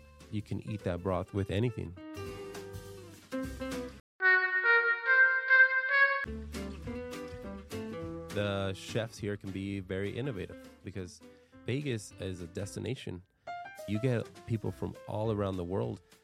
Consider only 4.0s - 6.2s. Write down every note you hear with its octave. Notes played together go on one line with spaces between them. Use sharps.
F#4
A#4
C5
C5
C#5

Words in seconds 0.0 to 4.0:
You can eat that broth with anything.